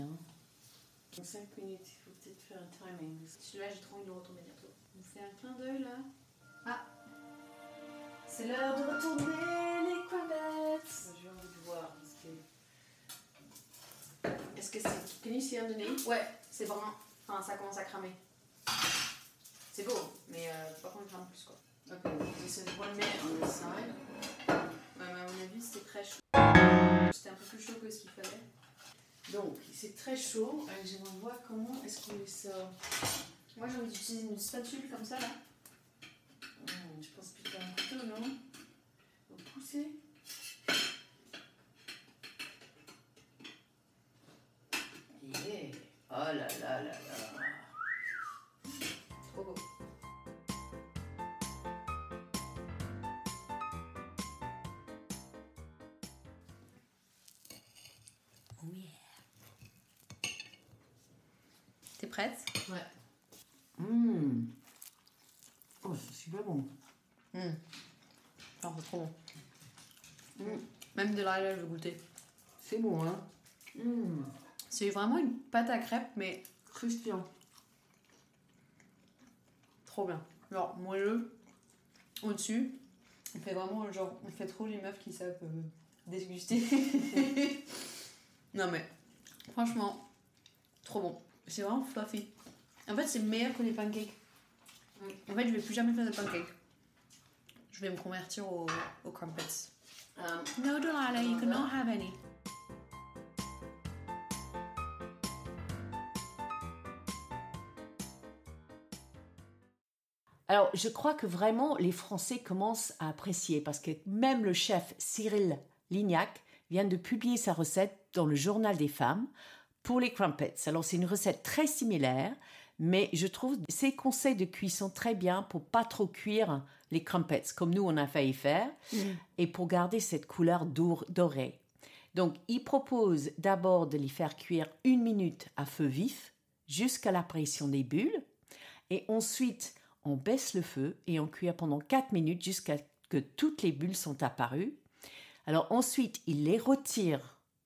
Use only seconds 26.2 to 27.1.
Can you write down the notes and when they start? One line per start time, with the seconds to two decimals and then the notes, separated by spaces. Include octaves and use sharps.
26.34 A1 D#3 F4 C#5 G#5
26.55 F#2 F3 F#3 D#4 G#6 C#7